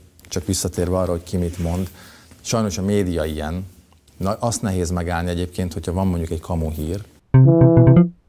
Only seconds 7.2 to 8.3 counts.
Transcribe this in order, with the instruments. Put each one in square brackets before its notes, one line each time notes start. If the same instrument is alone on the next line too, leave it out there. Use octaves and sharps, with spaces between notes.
[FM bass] C3
[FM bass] C#3 [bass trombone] E3
[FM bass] C3
B2
C3
F3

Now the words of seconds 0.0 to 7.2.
csak visszatérve arra, hogy ki mit mond, sajnos a média ilyen, Na, azt nehéz megállni egyébként, hogyha van mondjuk egy kamu hír,